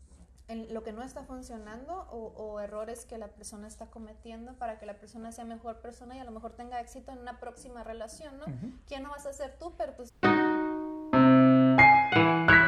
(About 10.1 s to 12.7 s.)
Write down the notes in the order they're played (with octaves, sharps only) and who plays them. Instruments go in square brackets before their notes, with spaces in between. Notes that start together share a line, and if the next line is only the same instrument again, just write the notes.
[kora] D#4 F#4
[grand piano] C3
G#5 C7
[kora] E3 F#5
[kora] E4 C#5 [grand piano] F#6 B6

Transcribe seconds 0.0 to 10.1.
en lo que no está funcionando o, o errores que la persona está cometiendo para que la persona sea mejor persona y a lo mejor tenga éxito en una próxima relación, ¿no? Que no vas a ser tú, pero pues